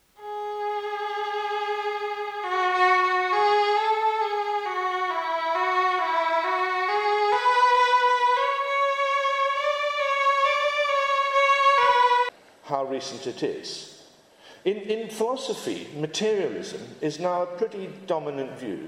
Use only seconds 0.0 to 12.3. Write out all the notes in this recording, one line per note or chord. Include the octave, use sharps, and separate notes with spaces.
G#4
F#4
F#4
F#4
G#4
A4
G#4
F#4
E4
F#4
E4
F#4
G#4
B4
B4
B4
C#5
C#5
D5
C#5
D5
C#5
C#5
B4